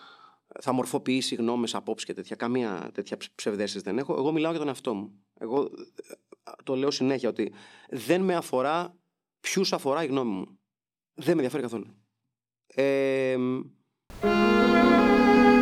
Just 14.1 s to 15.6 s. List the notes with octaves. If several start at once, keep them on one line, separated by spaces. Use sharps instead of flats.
G#3 F4
A#3
B3
C#4
C#4 G#4
B3
B3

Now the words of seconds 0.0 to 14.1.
θα μορφοποιήσει γνώμες, απόψεις και τέτοια. Καμία τέτοια ψευδέστηση δεν έχω. Εγώ μιλάω για τον εαυτό μου. Εγώ ε, το λέω συνέχεια ότι δεν με αφορά ποιους αφορά η γνώμη μου. Δεν με ενδιαφέρει καθόλου. Ε,